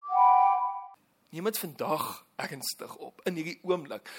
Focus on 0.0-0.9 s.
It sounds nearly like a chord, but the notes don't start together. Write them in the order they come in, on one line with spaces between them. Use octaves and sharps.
D6 F#5 G5 B5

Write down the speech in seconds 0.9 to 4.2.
Neem dit vandag ernstig op in hierdie oomblik.